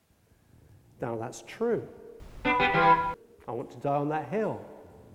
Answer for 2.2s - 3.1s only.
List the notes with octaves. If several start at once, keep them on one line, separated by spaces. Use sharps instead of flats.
B3 D4
G3 B3
E3 G3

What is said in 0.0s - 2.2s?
Now, that's true.